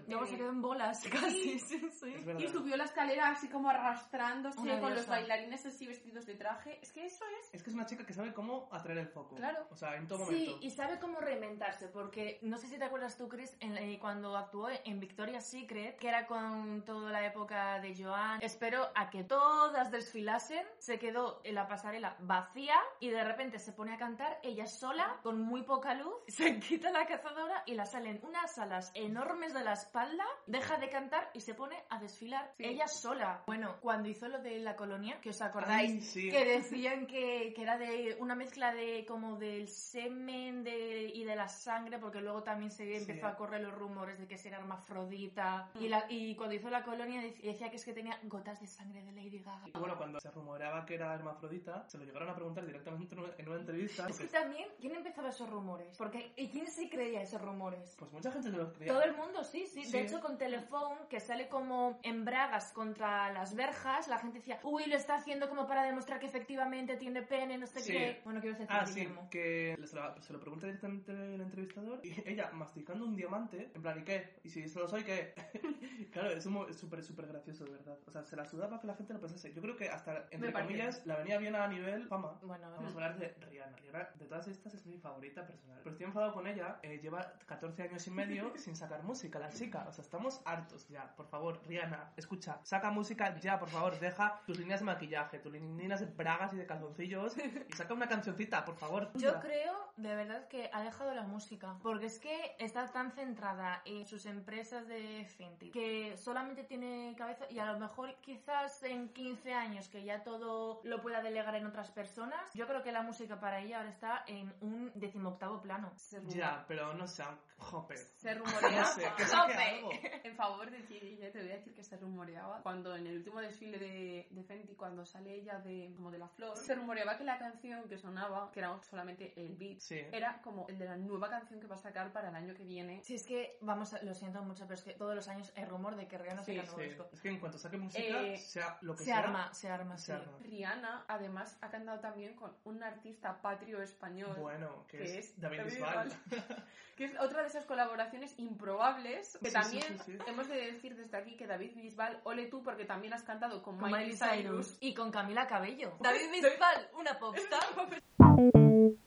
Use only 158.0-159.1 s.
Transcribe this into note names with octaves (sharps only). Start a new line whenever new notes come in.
F#2 D3 B3
B3
D3 A3